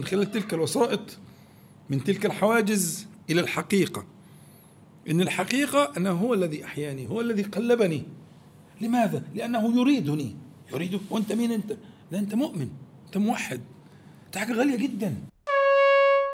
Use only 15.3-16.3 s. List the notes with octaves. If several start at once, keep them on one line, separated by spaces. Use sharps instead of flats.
C#5